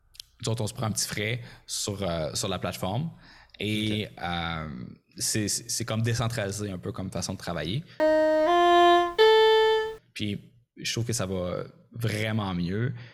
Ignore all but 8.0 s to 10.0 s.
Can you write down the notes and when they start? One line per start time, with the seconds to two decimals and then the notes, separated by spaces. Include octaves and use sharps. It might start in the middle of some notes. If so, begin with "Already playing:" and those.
Already playing: D#4
8.47 F4
9.19 A4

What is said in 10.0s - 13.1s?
Puis je trouve que ça va vraiment mieux.